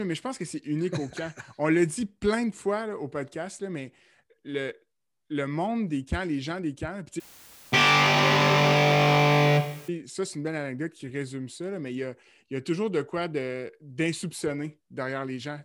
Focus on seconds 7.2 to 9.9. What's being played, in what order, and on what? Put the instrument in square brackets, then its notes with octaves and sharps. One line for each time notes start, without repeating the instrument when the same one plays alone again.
[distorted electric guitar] D3 G4